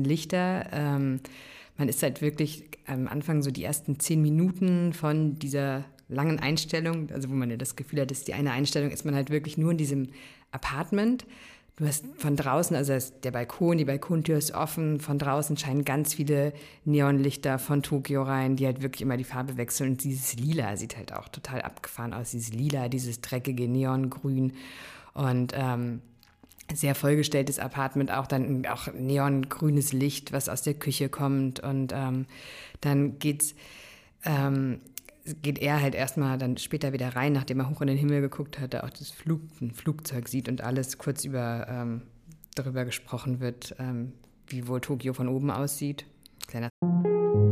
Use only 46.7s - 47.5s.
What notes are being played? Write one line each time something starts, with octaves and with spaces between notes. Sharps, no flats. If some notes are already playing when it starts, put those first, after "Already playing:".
F3
G#4
G#2